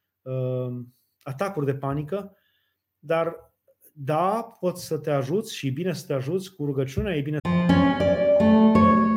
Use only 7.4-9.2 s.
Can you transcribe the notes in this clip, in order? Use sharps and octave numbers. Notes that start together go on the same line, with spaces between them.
F3
C#4
D5
A3
C#5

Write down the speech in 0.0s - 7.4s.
uh, atacuri de panică, dar da, poți să te ajuți și e bine să te ajuți cu rugăciunea, e bine